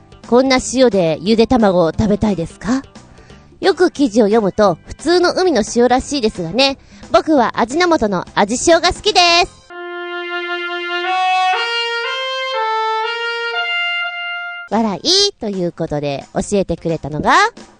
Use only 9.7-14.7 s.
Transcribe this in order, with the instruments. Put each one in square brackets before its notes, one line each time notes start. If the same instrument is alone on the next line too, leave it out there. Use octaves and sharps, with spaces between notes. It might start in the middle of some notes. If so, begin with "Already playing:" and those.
Already playing: [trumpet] F4
F#4
A#4
C5
A4
A#4
F5
F5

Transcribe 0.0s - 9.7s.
こんな塩でゆで卵を食べたいですか？よく記事を読むと、普通の海の塩らしいですがね。僕は味の素の味塩が好きです。